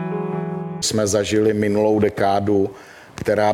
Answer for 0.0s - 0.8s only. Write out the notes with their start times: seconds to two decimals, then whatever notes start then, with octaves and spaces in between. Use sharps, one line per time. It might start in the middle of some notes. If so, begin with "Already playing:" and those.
Already playing: E3 F#3
0.11 G#3
0.33 E3